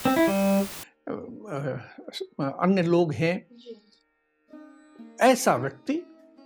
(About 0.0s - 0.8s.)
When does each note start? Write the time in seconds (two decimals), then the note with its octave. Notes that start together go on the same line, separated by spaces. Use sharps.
0.05 C4
0.16 E4
0.27 G3